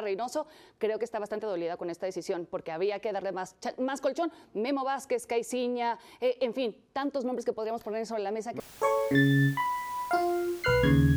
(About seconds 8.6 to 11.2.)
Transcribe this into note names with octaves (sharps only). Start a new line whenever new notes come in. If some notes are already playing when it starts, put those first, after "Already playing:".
A4 C#5 C#6
C#3 A6
B5
F4 F5
B1 B4 F6 F#6 C7
D#2 C#3 G#6